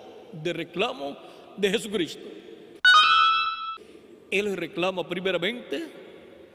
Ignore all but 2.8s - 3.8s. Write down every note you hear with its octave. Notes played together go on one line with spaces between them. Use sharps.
F#6
D#6
E6